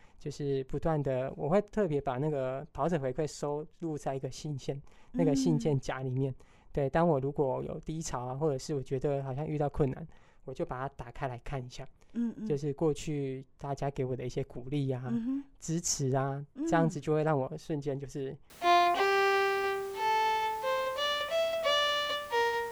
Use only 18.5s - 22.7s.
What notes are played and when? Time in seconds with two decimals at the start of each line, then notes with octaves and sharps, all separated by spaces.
18.63 F4
18.96 G4
19.97 A4
20.63 C5
20.97 D5
21.30 E5
21.64 D5
22.32 A#4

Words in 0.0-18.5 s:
就是不断的，我会特别把那个跑者回馈收录在一个信件那个信件夹里面。对，当我如果有低潮啊，或者是我觉得好像遇到困难，我就把它打开来看一下。嗯嗯，就是过去大家给我的一些鼓励啊、嗯、支持啊，这样子就会让我瞬间就是